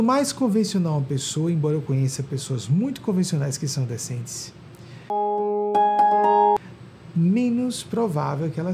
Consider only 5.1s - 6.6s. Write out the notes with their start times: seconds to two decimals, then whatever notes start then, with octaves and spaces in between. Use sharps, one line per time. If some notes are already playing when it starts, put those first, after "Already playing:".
Already playing: G#3 G#5
5.38 G#3
5.74 G#3 G#5
5.99 G#5
6.11 G#3
6.24 A#5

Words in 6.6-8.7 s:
menos provável que ela